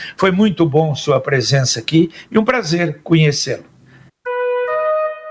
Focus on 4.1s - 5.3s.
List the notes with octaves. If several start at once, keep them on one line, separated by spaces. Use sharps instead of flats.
B4
D#5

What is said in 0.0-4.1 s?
Foi muito bom sua presença aqui e um prazer conhecê-lo